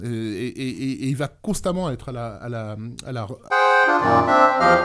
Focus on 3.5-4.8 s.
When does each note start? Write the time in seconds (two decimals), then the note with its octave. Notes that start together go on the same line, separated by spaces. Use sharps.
3.51 G#4 C5 F#5 G5
3.87 D4 F4
4.01 F#2 A#2 D#3 D5
4.27 C4 D4 E5
4.46 C4
4.60 E2 F3 G4 D#5 F5 F6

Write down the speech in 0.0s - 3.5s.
Et, et- et- et il va constamment être à la, à la, à la